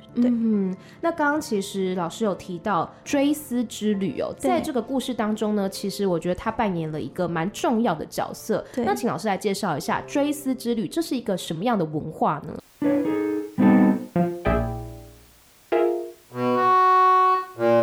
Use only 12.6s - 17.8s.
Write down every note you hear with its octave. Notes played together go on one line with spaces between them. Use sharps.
D4 E4 B4 C#5
D#4 G#4 A4
G3 B3 C4 D#4 F#4 A4
F3
A#1 E4 G#4 D5 G5
F4 G#4 A#4 E5
B2
F#4
A#2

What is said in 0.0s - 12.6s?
对，嗯，那刚刚其实老师有提到追思之旅哦，在这个故事当中呢，其实我觉得他扮演了一个蛮重要的角色。对，那请老师来介绍一下追思之旅，这是一个什么样的文化呢？